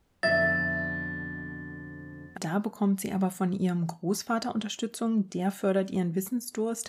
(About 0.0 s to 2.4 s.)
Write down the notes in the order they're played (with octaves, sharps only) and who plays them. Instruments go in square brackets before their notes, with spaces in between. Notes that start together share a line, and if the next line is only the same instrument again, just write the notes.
[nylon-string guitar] F2 B2 D3 [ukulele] E5 [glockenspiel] A6